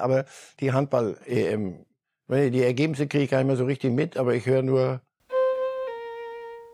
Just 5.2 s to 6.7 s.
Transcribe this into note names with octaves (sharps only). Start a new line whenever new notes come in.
C5
C5
A#4